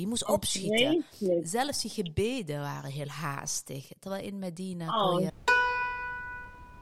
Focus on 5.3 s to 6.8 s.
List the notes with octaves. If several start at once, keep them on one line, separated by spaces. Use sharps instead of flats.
B4